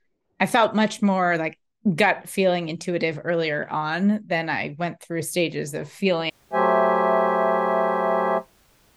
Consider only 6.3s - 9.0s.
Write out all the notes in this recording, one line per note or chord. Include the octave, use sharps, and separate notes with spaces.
F#3 A3 G4 C5 E5 G#5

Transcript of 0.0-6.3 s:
I felt much more like gut feeling intuitive earlier on than I went through stages of feeling.